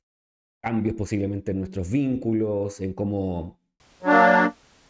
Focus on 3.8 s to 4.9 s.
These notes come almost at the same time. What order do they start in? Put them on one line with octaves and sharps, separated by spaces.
F#3 D4 A#3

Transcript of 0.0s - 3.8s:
cambios posiblemente en nuestros vínculos, en cómo